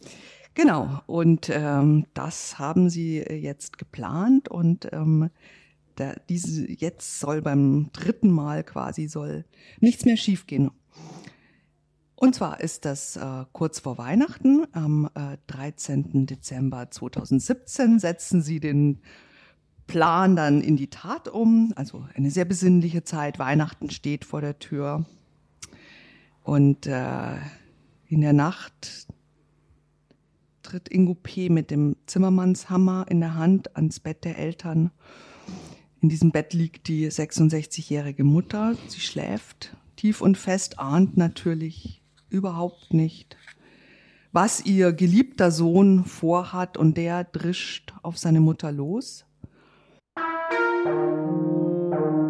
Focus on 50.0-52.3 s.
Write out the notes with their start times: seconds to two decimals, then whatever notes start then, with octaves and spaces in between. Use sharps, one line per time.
50.17 E4
50.51 F4 A#4
50.85 D#3
51.24 F3
51.91 D#3